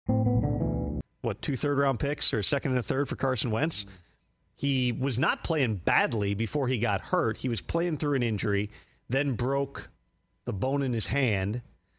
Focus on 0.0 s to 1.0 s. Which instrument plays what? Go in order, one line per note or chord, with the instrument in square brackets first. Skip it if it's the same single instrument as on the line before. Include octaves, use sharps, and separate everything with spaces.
[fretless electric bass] A2 C4
B3
B1
D3
D2 E3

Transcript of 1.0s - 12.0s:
what two third round picks or a second and a third for Carson Wentz. Mm-hmm. He was not playing badly before he got hurt. He was playing through an injury, then broke the bone in his hand,